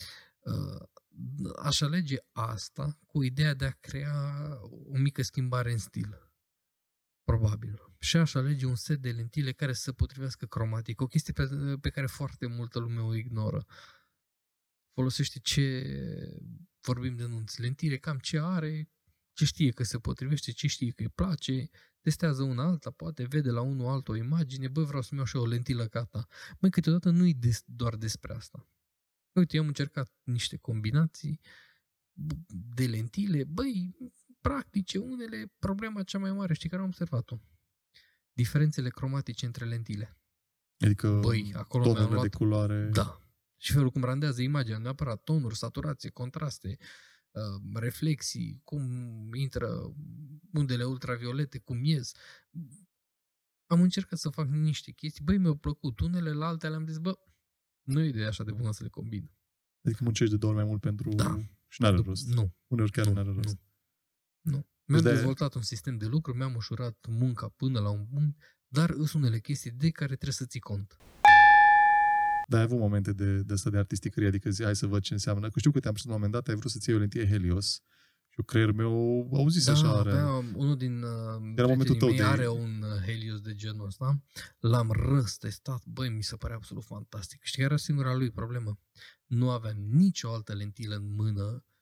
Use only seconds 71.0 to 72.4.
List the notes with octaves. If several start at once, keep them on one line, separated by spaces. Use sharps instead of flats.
G#5 A6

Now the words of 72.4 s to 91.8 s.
Dar ai avut momente de, de asta de artisticărie, adică zi, hai să văd ce înseamnă. Că știu că te-am spus la un moment dat, ai vrut să-ți iei o lentie Helios și creierul meu au zis Da, așa. Are... avea unul din uh, momentul prietenii tău mei de- are un uh, Helios de genul ăsta. L-am răstestat, băi, mi se părea absolut fantastic. Știi care era singura lui problemă? Nu avea nicio altă lentilă în mână,